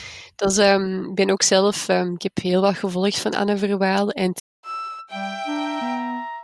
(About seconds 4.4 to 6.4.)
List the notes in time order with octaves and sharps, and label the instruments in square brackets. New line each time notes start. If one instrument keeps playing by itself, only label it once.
[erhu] E6
[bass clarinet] G3 [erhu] E5 [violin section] G5
[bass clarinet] D4 [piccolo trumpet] A#5
[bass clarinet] B3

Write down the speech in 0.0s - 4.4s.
Dat is, um, ik ben ook zelf, um, ik heb heel wat gevolgd van Anne Verwaal. En het